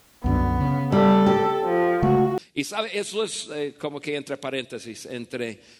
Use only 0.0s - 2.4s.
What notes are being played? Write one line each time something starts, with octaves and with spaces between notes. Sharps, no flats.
C2 F#2 D3 B3
C#3
G3 A4
G4
F3
C#3 G#3 A3 F#4